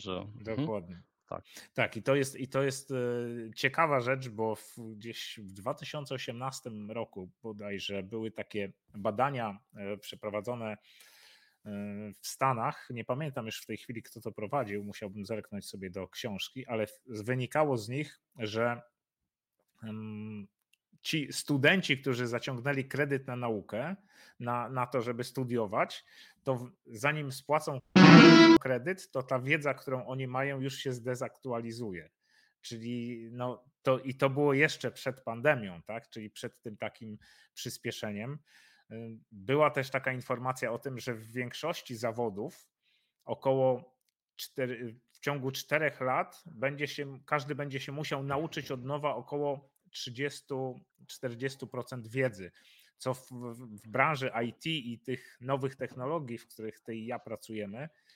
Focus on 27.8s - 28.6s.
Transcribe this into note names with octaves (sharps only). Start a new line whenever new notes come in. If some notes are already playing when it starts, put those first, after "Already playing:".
F#3
D#3
E3
A#3
E4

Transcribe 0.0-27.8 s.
że. Mhm. Dokładnie. Tak. tak, i to jest, i to jest e, ciekawa rzecz, bo w, gdzieś w 2018 roku bodajże były takie badania e, przeprowadzone w Stanach. Nie pamiętam już w tej chwili, kto to prowadził, musiałbym zerknąć sobie do książki, ale wynikało z nich, że ci studenci, którzy zaciągnęli kredyt na naukę, na, na to, żeby studiować, to zanim spłacą